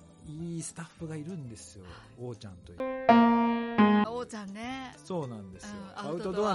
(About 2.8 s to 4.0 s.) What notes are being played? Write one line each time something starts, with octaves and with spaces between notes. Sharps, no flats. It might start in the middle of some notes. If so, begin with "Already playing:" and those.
Already playing: C4
A#3
G#3